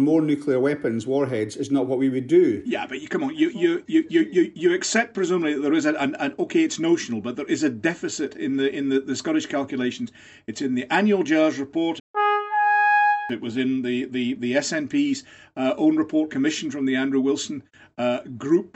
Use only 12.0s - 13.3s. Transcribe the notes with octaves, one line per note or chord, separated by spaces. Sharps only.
G#4
G#5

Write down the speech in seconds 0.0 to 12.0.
more nuclear weapons, warheads, is not what we would do. Yeah, but you come on, you you you you, you accept presumably that there is a, an, an okay, it's notional, but there is a deficit in the in the, the Scottish calculations. It's in the annual Report.